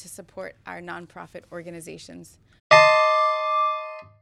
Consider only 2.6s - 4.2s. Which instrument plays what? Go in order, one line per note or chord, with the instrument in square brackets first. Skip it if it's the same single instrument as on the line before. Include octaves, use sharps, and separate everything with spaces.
[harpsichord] D#5 A5 C6 [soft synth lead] D6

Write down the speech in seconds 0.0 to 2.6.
to support our nonprofit organizations,